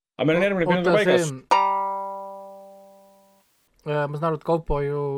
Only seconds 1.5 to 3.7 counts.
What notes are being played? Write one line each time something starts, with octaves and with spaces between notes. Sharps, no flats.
G3 A#5